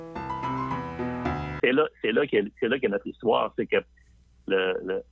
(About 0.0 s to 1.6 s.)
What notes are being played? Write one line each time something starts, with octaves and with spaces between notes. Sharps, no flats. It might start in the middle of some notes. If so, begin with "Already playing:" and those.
Already playing: E3
C2 A5
B5
C3 B5
C6
E2 B5
B2
D2